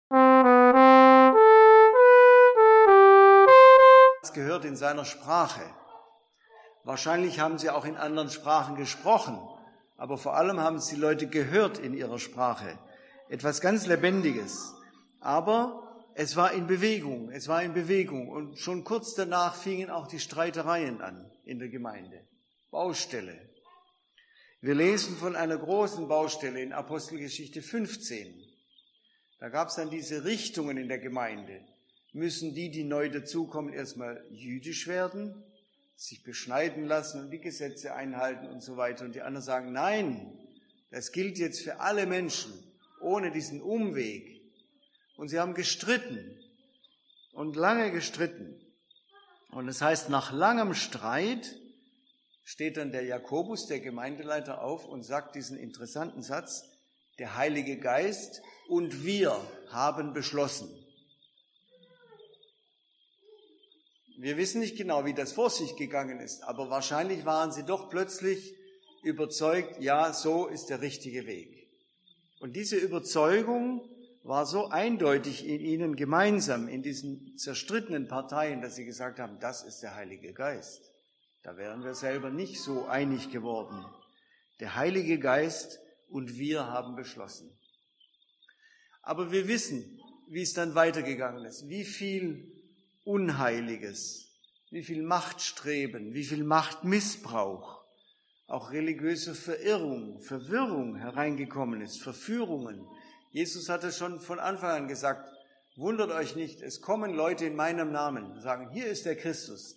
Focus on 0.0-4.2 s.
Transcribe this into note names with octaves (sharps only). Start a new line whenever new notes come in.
C4
B3
C4
A4
B4
A4
G4
C5
C5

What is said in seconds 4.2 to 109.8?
es gehört in seiner Sprache. Wahrscheinlich haben sie auch in anderen Sprachen gesprochen, aber vor allem haben es die Leute gehört in ihrer Sprache. Etwas ganz Lebendiges. Aber es war in Bewegung, es war in Bewegung und schon kurz danach fingen auch die Streitereien an in der Gemeinde. Baustelle. Wir lesen von einer großen Baustelle in Apostelgeschichte 15. Da gab es dann diese Richtungen in der Gemeinde. Müssen die, die neu dazukommen, erstmal jüdisch werden, sich beschneiden lassen und die Gesetze einhalten und so weiter. Und die anderen sagen, nein, das gilt jetzt für alle Menschen, ohne diesen Umweg. Und sie haben gestritten und lange gestritten. Und es das heißt, nach langem Streit steht dann der Jakobus, der Gemeindeleiter, auf und sagt diesen interessanten Satz, der Heilige Geist und wir haben beschlossen. Wir wissen nicht genau, wie das vor sich gegangen ist, aber wahrscheinlich waren sie doch plötzlich überzeugt, ja, so ist der richtige Weg. Und diese Überzeugung war so eindeutig in ihnen gemeinsam, in diesen zerstrittenen Parteien, dass sie gesagt haben, das ist der Heilige Geist. Da wären wir selber nicht so einig geworden. Der Heilige Geist und wir haben beschlossen. Aber wir wissen, wie es dann weitergegangen ist, wie viel Unheiliges, wie viel Machtstreben, wie viel Machtmissbrauch, auch religiöse Verirrung, Verwirrung hereingekommen ist, Verführungen. Jesus hatte schon von Anfang an gesagt, Wundert euch nicht, es kommen Leute in meinem Namen, sagen, hier ist der Christus,